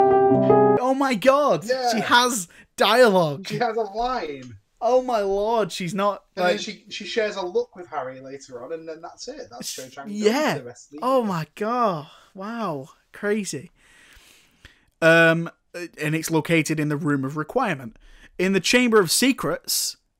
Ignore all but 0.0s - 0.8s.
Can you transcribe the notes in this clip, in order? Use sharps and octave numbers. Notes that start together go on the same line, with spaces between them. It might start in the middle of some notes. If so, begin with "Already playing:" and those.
Already playing: C3 G4
G4
C3 G3
G#4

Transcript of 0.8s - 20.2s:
Oh my god, Yeah. she has dialogue. She has a line. Oh my lord, she's not And like. then she she shares a look with Harry later on, and then that's it. That's Cho Chang. Yeah. The rest of the Oh my god! Wow, crazy. Um, and it's located in the Room of Requirement, in the Chamber of Secrets.